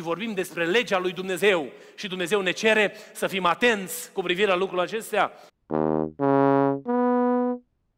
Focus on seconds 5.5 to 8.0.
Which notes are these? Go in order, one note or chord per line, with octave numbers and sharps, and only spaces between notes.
D#2
C#3
B3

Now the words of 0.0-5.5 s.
vorbim despre legea lui Dumnezeu. Și Dumnezeu ne cere să fim atenți cu privire la lucrurile acestea.